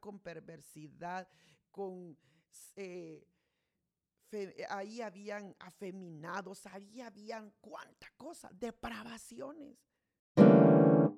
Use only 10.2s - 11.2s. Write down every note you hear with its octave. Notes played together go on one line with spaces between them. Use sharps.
D3 E3 G3 A3 A#3 C#4